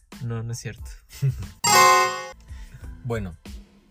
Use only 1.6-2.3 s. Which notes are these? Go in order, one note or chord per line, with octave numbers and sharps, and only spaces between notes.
F#4 G#4 C5 G#5 A#5